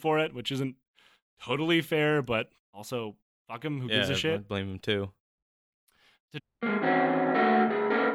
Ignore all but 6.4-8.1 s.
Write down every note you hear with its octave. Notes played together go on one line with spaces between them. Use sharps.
G#3 A#3
E2 D#3 C4 C#4 F#4
D3 A3 A#3 F#4 A4 A#4
D2 G#4
A#3 B3 C#4 A4 A#4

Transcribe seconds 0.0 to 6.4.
for it, which isn't totally fair, but also fuck him, who Yeah, gives a shit? blame him too. To